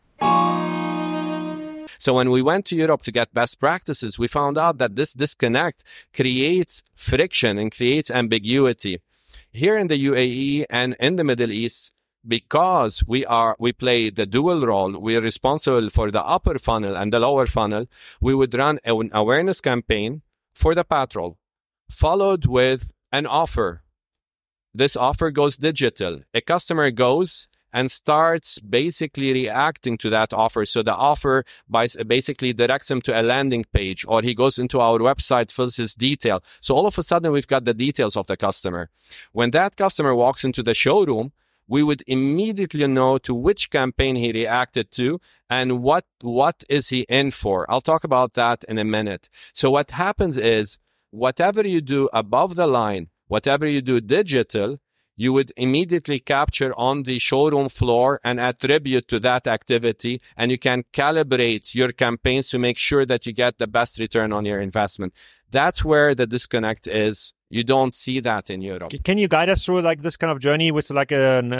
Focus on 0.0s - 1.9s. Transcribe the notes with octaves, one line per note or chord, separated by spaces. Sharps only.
F3 G3 A#3 D#4 G#5 C#6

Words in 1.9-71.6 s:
So when we went to Europe to get best practices, we found out that this disconnect creates friction and creates ambiguity. Here in the UAE and in the Middle East, because we are we play the dual role we're responsible for the upper funnel and the lower funnel we would run an awareness campaign for the patrol followed with an offer this offer goes digital a customer goes and starts basically reacting to that offer. So the offer basically directs him to a landing page or he goes into our website, fills his detail. So all of a sudden we've got the details of the customer. When that customer walks into the showroom, we would immediately know to which campaign he reacted to and what, what is he in for. I'll talk about that in a minute. So what happens is whatever you do above the line, whatever you do digital, you would immediately capture on the showroom floor and attribute to that activity. And you can calibrate your campaigns to make sure that you get the best return on your investment. That's where the disconnect is you don't see that in Europe. Can you guide us through like this kind of journey with like a,